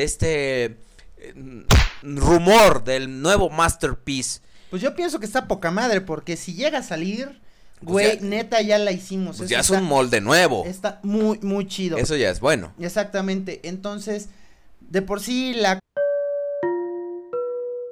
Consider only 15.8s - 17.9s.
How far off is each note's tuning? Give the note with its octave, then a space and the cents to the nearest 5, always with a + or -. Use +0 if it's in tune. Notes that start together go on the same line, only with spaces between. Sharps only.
D5 -40
F4 +5
B4 -20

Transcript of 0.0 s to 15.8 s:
este eh, rumor del nuevo masterpiece? Pues yo pienso que está poca madre, porque si llega a salir, Pues güey, neta ya la hicimos. Pues ya es está, un molde nuevo. está muy, muy chido. Eso ya es bueno. Exactamente. Entonces, de por sí, la